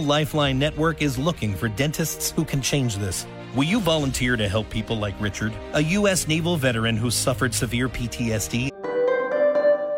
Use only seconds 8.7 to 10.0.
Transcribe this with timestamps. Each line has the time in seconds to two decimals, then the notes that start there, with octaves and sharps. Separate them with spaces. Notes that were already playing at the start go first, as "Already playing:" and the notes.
Already playing: G3
8.84 D#3 B4
9.08 C5
9.20 C4
9.32 D5
9.55 D#3 D5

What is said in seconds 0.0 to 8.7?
Lifeline Network is looking for dentists who can change this. Will you volunteer to help people like Richard, a U.S. naval veteran who suffered severe PTSD